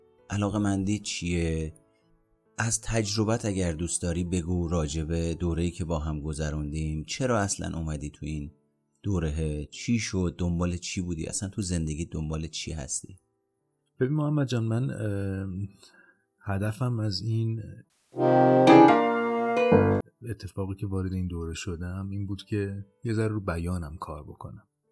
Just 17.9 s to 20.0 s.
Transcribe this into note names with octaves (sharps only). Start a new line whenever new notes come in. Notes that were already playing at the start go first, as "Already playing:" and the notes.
C3 D#3 F3
C#3 E3 D4 G#4 G5
A#2 A#3 F5
B4
G1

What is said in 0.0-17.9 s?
علاقه مندی چیه؟ از تجربت اگر دوست داری بگو راجبه دوره‌ای که با هم گذروندیم. چرا اصلا اومدی تو این دوره؟ چی شد؟ دنبال چی بودی؟ اصلا تو زندگی دنبال چی هستی؟ ببین محمد جان من هدفم از این